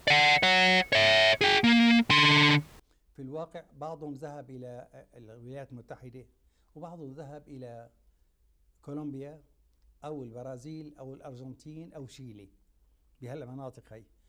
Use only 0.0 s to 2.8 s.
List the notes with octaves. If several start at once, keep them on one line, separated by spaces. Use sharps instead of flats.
D5 F#5
C#5 F#5
C#5 E5
G#4 G5
A#3
D3 C6